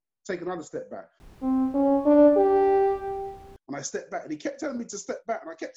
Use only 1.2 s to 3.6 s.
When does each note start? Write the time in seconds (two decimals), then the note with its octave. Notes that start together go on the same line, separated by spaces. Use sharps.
1.42 C4
1.74 C#4
2.05 D4
2.37 G4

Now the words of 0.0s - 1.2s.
take another step back.